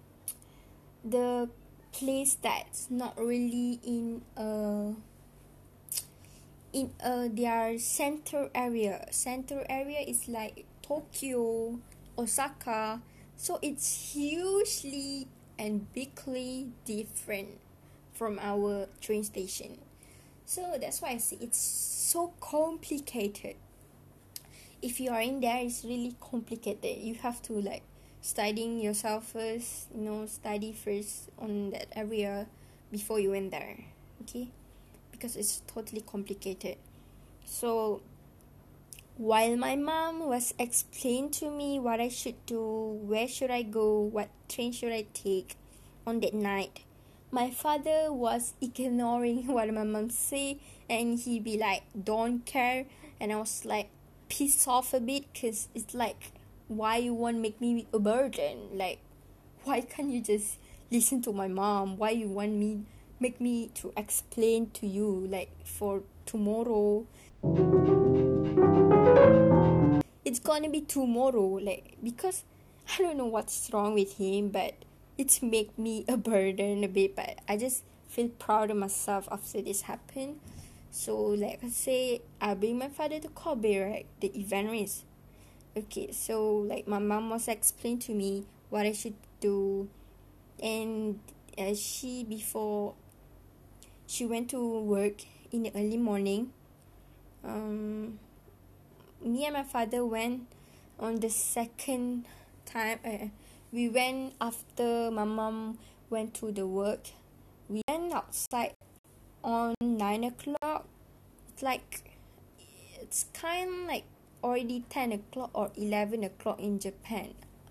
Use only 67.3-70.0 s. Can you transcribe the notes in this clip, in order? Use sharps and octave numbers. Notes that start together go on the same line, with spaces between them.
F#2 C#3 E3
F#4
F2 C3 D#3 F#4
G4
F2 C3 D#3
G#2 D#3
F#4
G2 E3 G4
G4
F#2 D3 G#4
B4
C#5
A2 E3 C5
E2 B2
D3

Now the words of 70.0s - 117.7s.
It's gonna be tomorrow like because i don't know what's wrong with him but it's make me a burden a bit but i just feel proud of myself after this happened. So like i say i bring my father to kobe right? The event is okay so like my mom was explain to me what i should do. And uh, she before she went to work in the early morning. Um me and my father went on the second time uh, we went after my mom went to the work. We went outside on nine o'clock. It's like it's kind of like already 10 o'clock or 11 o'clock in japan